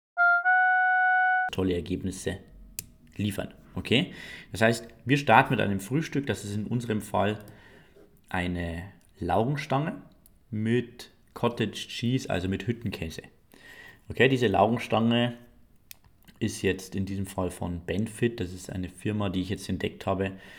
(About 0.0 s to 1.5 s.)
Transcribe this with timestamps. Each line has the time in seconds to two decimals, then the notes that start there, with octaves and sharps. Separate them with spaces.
0.18 F5
0.45 F#5